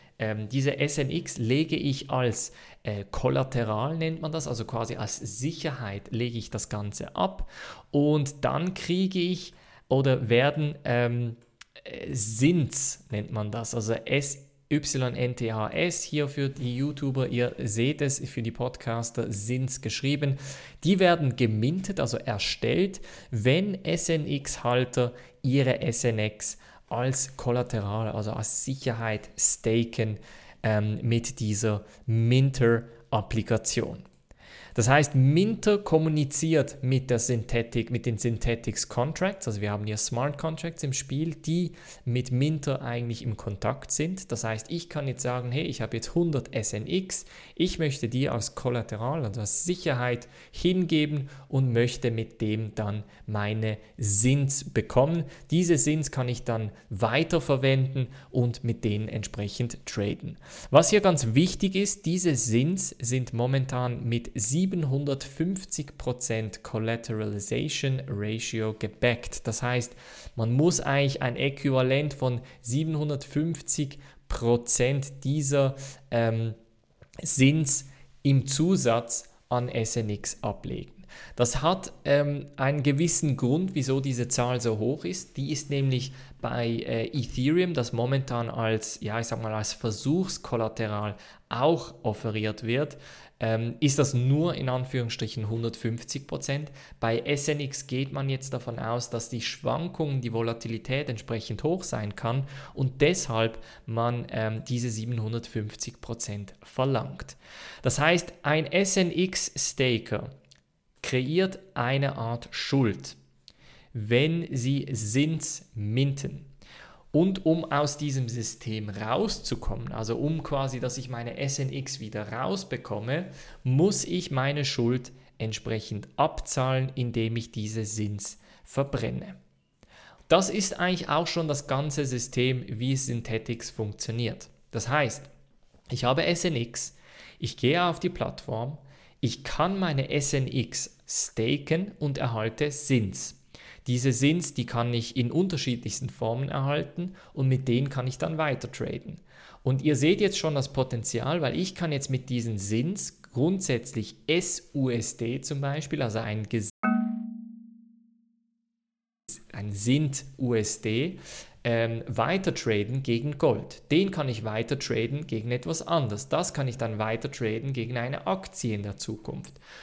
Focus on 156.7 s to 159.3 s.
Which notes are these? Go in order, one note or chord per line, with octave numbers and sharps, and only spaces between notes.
G#3 A#3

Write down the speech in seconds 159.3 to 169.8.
ein SINT-USD, ähm, weiter traden gegen Gold. Den kann ich weiter traden gegen etwas anderes. Das kann ich dann weiter traden gegen eine Aktie in der Zukunft.